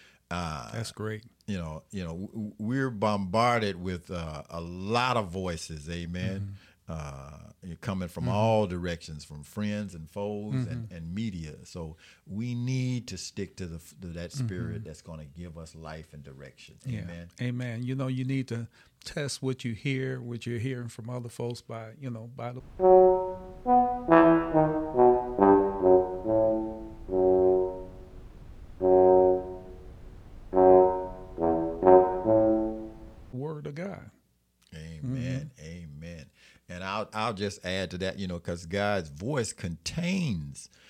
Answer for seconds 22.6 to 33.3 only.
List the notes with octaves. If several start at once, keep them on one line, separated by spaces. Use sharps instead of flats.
F#3
B3
E3
D#3
B2
G2
F#2
A2
F#2
F#2
F#2
E2
F#2
A2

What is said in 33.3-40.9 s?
word of God. Amen. Mm-hmm. Amen. And I'll I'll just add to that, you know, because God's voice contains,